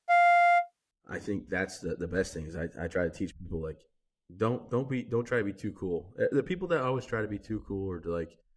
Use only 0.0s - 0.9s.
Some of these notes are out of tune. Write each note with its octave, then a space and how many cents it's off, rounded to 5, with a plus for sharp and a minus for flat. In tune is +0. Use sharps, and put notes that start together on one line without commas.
F5 +0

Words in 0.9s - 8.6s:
I think that's the, the best thing is I, I try to teach people like don't don't be don't try to be too cool. Uh, the people that always try to be too cool or to like